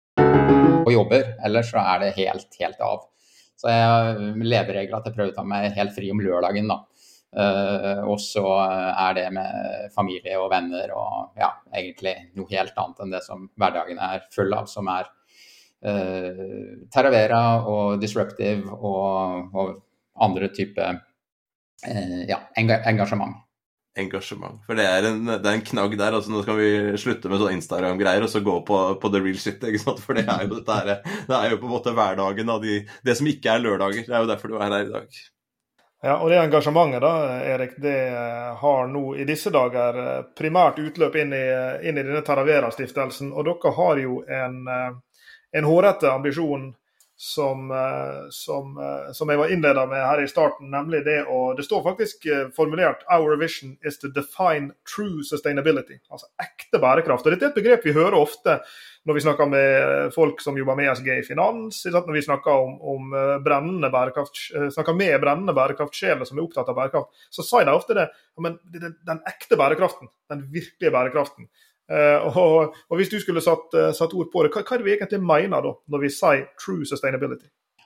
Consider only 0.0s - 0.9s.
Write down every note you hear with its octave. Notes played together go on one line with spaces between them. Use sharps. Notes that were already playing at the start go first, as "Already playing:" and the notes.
C#2 F#4 A4
C#2 G#4
C#3 G#4
E3